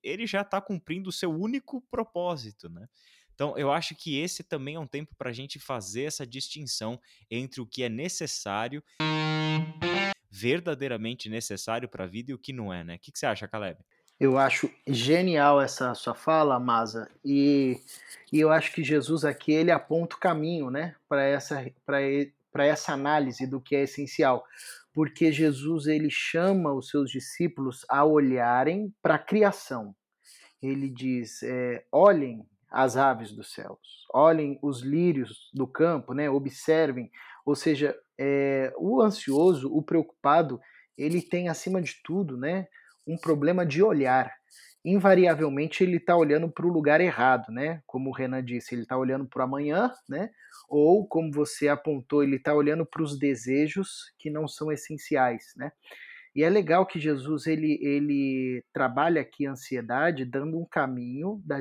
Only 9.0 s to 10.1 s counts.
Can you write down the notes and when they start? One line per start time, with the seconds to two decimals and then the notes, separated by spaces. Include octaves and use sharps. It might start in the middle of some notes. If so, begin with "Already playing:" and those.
Already playing: D#3
9.83 F3
9.94 G3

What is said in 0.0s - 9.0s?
Ele já está cumprindo o seu único propósito, né? Então, eu acho que esse também é um tempo para a gente fazer essa distinção entre o que é necessário,